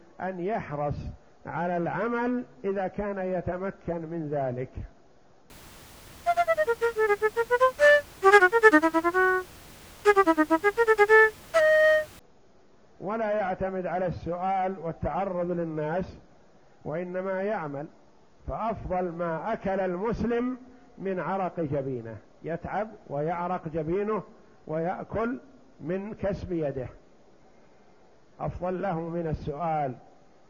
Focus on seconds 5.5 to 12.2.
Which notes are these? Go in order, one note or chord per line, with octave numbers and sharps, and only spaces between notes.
F5
F5
E5
D#5
A#4
A#4
A4
G#4
A4
A#4
B4
C5
D5
G4
G#4
F#4
A#4
A4
D#4
E4
E4
F4
F#4
G#4
G4
E4
D#4
E4
G#4
A#4
A4
G#4
A4
E5
D#5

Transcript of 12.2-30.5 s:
ولا يعتمد على السؤال والتعرض للناس وإنما يعمل فأفضل ما أكل المسلم من عرق جبينه. يتعب ويعرق جبينه ويأكل من كسب يده. أفضل له من السؤال.